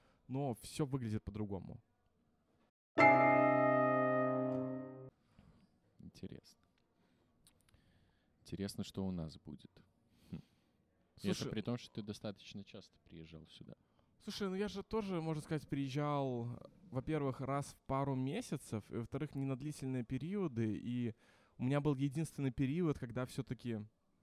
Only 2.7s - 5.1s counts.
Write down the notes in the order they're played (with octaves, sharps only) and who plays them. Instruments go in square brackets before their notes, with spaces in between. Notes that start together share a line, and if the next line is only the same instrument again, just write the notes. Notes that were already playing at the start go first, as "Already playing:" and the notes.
[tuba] C3 [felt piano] D4 E6 C7 [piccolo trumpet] D#5 [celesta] E5 G#5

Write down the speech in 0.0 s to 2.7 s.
но все выглядит по-другому.